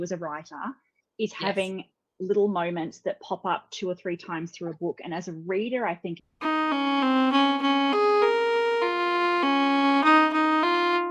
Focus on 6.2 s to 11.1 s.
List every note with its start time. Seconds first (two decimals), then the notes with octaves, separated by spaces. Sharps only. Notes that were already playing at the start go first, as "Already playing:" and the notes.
6.41 D#4
6.72 C#4
7.02 C4
7.32 C#4
7.62 C#4
7.92 G#4
8.22 A#4
8.82 F4
9.43 C#4
10.04 D#4
10.33 D#4
10.63 F4